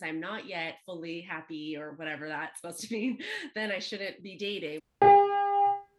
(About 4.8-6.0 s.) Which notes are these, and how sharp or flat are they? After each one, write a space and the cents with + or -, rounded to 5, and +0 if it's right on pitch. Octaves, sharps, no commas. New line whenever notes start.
G4 +45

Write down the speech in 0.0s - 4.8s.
I'm not yet fully happy or whatever that's supposed to mean, then I shouldn't be dating.